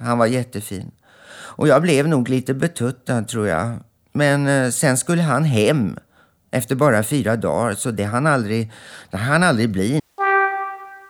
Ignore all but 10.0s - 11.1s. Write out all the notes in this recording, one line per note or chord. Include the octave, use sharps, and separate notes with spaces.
G4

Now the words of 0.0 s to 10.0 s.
Han var jättefin. Och jag blev nog lite betuttad tror jag. Men eh, sen skulle han hem efter bara fyra dagar så det hann aldrig, det hann aldrig bli